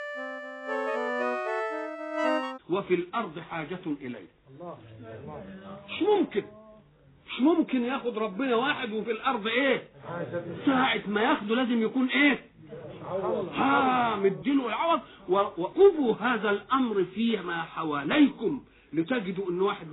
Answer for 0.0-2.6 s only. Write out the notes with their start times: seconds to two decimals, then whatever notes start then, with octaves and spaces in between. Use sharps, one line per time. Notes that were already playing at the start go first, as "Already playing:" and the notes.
Already playing: D5
0.17 C4
0.42 C4
0.68 A4 C#5
0.86 D#5
0.94 B3 D5
1.20 F#4 D#5
1.46 A4 E5
1.71 D#4
1.98 D#4
2.17 B5
2.24 C4 A#5
2.43 C#6